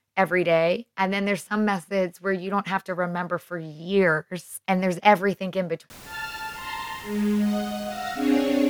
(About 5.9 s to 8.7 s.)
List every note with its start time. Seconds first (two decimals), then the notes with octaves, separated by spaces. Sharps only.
6.04 A5 F6 A6
6.51 A5 A#5 C6
7.02 G#3
7.36 D#5 F#5
7.85 F5 F#5 E6 A#6
8.14 C4 D4 G#4 C#5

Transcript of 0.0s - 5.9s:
every day. And then there's some methods where you don't have to remember for years and there's everything in between.